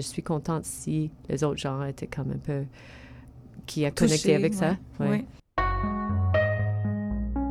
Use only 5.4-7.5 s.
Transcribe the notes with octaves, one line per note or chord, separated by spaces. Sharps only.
F#1 F#4
G#3
F#2
G#2 D#5
G#2
G#3
A#1
C#4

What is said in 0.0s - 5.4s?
suis contente si les autres gens étaient comme un peu qui a connecté avec ça. ouais. Oui,